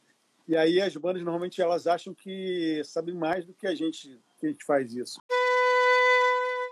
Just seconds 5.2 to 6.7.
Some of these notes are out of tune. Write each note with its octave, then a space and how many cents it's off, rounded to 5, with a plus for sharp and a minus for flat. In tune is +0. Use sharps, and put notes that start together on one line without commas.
B4 +20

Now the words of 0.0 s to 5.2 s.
E aí as bandas normalmente elas acham que sabem mais do que a gente que a gente faz isso.